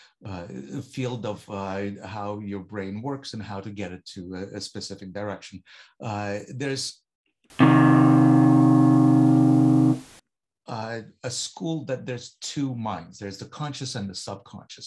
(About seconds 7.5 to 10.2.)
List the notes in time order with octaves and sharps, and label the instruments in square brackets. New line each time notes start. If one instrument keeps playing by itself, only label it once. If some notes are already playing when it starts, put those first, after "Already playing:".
[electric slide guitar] C3 D#3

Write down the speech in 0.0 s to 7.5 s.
uh, field of uh, how your brain works and how to get it to a, a specific direction. Uh, there's